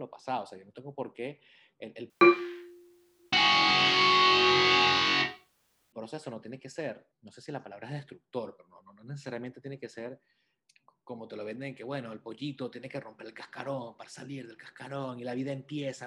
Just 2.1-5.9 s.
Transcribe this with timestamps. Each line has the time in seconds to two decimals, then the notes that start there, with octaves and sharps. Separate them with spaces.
2.21 F4
3.33 F#4 G#4